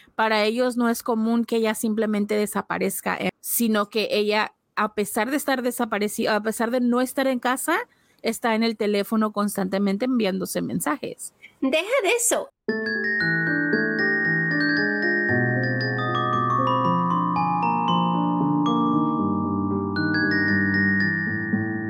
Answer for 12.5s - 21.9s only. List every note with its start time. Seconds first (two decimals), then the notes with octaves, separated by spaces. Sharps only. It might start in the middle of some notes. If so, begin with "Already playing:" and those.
12.68 A3 A6
12.86 G#6
12.95 G4
13.04 A#6
13.20 E3 F#6
13.47 D4 G6
13.73 A3 G#6
13.99 G4 A#6
14.25 E3 A#6
14.51 D4 A6
14.61 G6
14.69 G#6
14.77 G#3 A6
15.02 F4 A#6
15.29 B2 A6
15.55 C4
15.63 A6
15.81 G#3 A6
15.98 D#6
16.07 F4
16.15 D6
16.33 B2 D6
16.50 C#6
16.58 C4
16.67 B5
16.85 F3 B5
17.10 D4 C6
17.36 D3 G#5
17.63 A#3 A#5
17.88 F3 C6
18.14 D4
18.41 D3
18.66 A#3 D6
18.93 D#3
19.18 G2
19.44 G2
19.71 G3
19.96 D#3 F#6
20.14 G#6
20.22 G2
20.31 A#6
20.48 G2 A6
20.74 G3 A#6
21.00 E3 A6
21.27 A2
21.53 A2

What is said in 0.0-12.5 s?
Para ellos no es común que ella simplemente desaparezca, eh, sino que ella, a pesar de estar desaparecida, a pesar de no estar en casa, está en el teléfono constantemente enviándose mensajes. Deja de eso.